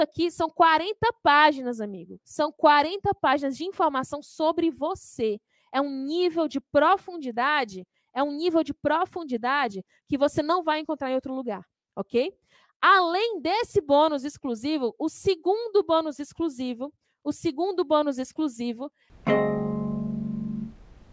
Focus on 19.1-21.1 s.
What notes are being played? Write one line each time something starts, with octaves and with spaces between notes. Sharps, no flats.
D2 G2 C4 G#4 D#5